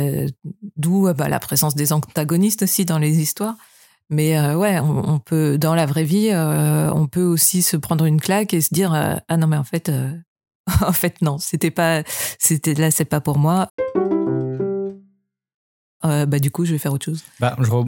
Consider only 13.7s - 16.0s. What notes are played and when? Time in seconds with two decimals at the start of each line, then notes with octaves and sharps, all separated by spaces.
13.78 C5
13.95 G3 F#4
14.11 E4
14.27 C3
14.59 G3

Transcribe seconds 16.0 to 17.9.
Bah du coup je vais faire autre chose. Bah, je